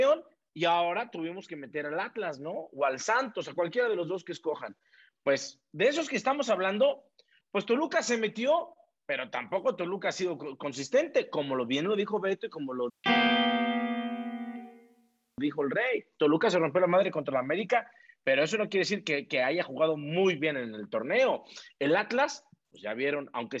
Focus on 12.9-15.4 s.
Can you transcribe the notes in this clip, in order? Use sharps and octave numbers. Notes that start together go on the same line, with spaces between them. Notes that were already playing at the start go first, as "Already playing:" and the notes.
A#3 B3 G4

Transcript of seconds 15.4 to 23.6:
dijo el Rey. Toluca se rompió la madre contra la América, pero eso no quiere decir que, haya jugado muy bien en el torneo. El Atlas, pues ya vieron, aunque